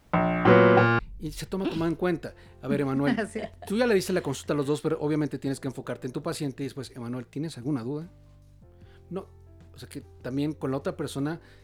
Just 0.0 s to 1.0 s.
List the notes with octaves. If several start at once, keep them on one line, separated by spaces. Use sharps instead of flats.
A#1
A#2 F#3 B3
A#2